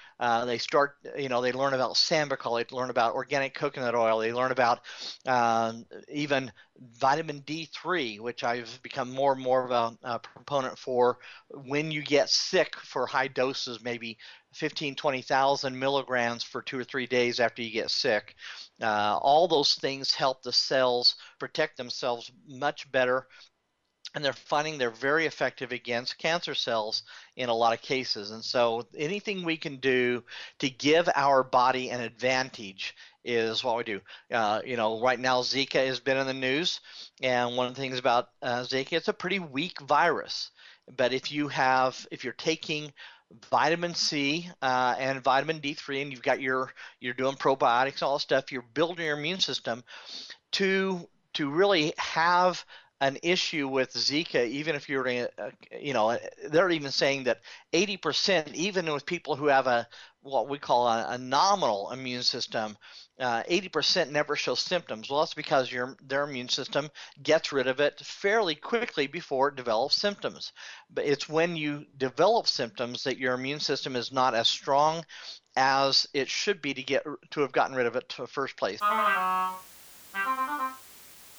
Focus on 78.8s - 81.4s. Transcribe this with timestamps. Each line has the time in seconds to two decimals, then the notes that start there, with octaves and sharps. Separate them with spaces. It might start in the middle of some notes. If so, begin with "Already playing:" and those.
78.82 G#3
78.90 A3
78.99 G#3
79.06 G3
79.15 F#3
80.15 G3
80.25 C4
80.37 C4
80.48 D4
80.59 C4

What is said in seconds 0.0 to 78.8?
Uh, they start, you know, they learn about Sambucol, they learn about organic coconut oil, they learn about um, even vitamin D3, which I've become more and more of a, a proponent for. When you get sick for high doses, maybe 15, 20,000 milligrams for two or three days after you get sick. Uh, all those things help the cells protect themselves much better and they're finding they're very effective against cancer cells in a lot of cases. And so anything we can do to give our body an advantage is what we do. Uh, you know, right now Zika has been in the news, and one of the things about uh, Zika, it's a pretty weak virus. But if you have, if you're taking vitamin C uh, and vitamin D3, and you've got your, you're doing probiotics and all that stuff, you're building your immune system to to really have an issue with Zika, even if you're, uh, you know, they're even saying that 80%, even with people who have a what we call a, a nominal immune system, uh, 80% never show symptoms. Well, that's because your their immune system gets rid of it fairly quickly before it develops symptoms. But it's when you develop symptoms that your immune system is not as strong as it should be to get to have gotten rid of it to the first place.